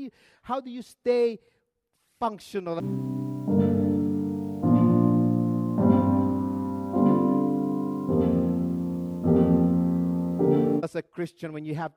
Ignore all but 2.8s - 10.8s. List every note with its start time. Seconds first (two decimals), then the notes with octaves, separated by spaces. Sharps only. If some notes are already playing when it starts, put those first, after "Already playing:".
Already playing: C3 G3 D4
3.48 G2 D3 A#3
4.62 A#2 F3 D4 F4
5.78 G2 G3 C4
6.93 D3 G3 C4 F4
8.09 F2 F3 A#3 G4
9.24 F2 F3 A#3 G4
10.39 D3 A#3 G4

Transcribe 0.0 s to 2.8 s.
you, how do you stay functional